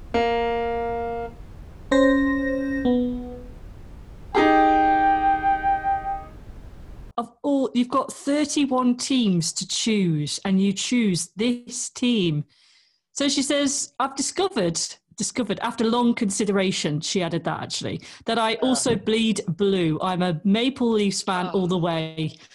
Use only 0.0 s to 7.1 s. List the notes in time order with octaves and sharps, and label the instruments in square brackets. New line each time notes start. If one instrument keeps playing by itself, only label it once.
[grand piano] A#3
[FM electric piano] C#4 C5 A#6
B3
[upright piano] D#4 G4 G#4 [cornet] G5